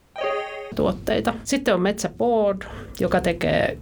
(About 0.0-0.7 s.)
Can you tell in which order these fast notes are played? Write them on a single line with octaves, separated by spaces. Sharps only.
G5 D#5 C#5 G#4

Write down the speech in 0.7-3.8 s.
tuotteita. Sitten on metsäboard, joka tekee